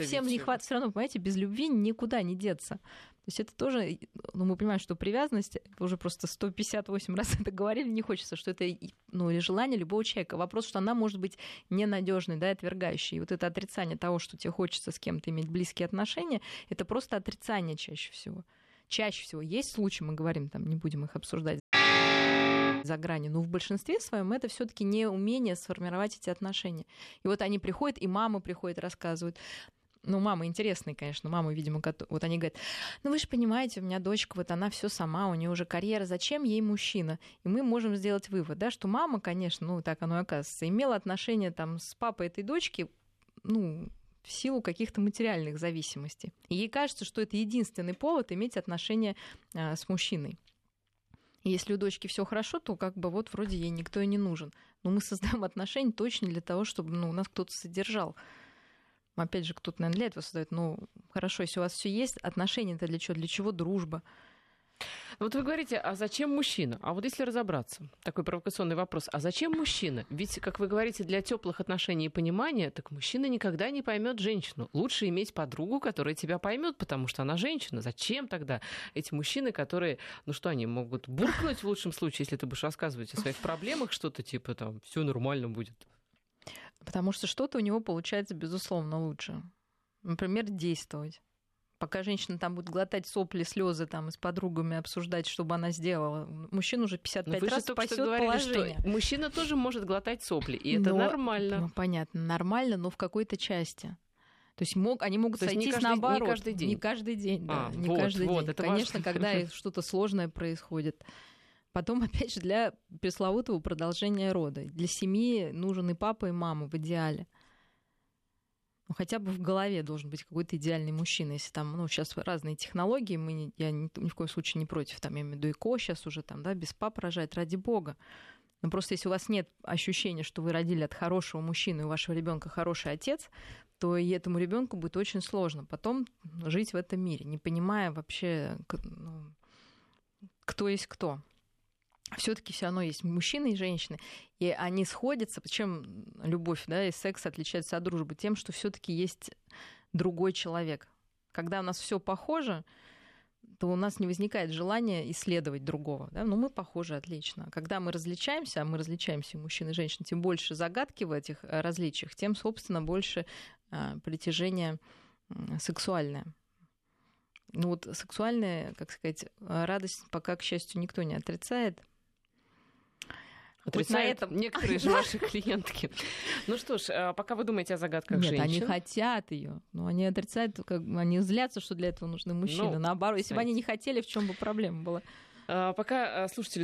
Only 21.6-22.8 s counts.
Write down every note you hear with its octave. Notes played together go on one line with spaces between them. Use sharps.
C#4 G4